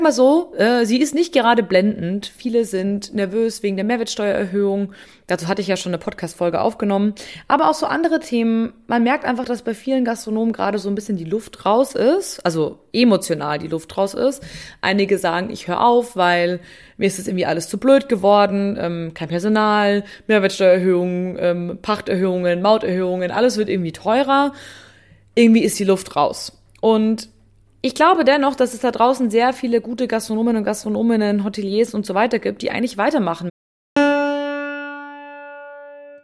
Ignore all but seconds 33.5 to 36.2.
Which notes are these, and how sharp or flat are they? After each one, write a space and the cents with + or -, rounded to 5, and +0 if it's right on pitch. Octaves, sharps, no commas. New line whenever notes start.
D4 -40